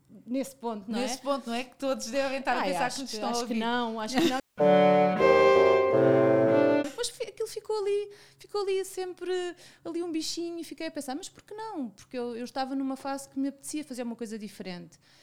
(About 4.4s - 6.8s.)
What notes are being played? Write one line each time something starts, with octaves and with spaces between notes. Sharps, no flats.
D3 F#3
D#2 G4 C5
F#2
A2 C3
D4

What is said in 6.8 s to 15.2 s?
E depois aquilo ficou ali, ficou ali sempre ali um bichinho e fiquei a pensar, mas por que não? Porque eu, eu estava numa fase que me apetecia fazer uma coisa diferente.